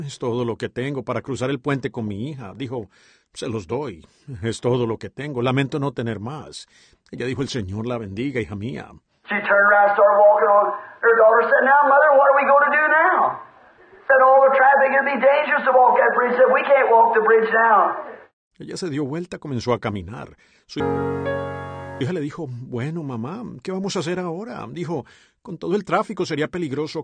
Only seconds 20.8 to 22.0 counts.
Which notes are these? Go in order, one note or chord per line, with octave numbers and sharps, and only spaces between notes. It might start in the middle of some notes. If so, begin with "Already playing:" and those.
Already playing: F#2 C#3 A#3 C#4 G#4 A#4
A#4
C#5